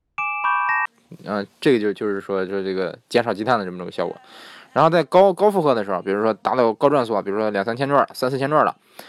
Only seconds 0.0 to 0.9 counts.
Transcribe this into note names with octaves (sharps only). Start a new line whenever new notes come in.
G#5 D6 D7 E7
B5 C#6 D6 G6
A5 A#6 E7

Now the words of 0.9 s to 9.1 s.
嗯，这个就就是说，就是这个减少积碳的这么个效果。然后在高高负荷的时候，比如说达到高转速啊，比如说两三千转、三四千转了，